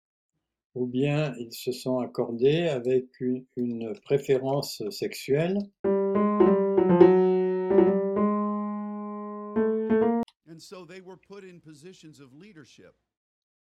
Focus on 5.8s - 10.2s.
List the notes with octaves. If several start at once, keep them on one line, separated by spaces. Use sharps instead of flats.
G3
G#3
F#3
G3
F#3
F3
F#3
G3
F#3
G3
G#3
A3
A3
A#3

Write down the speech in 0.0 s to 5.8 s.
ou bien ils se sont accordés avec une, une préférence sexuelle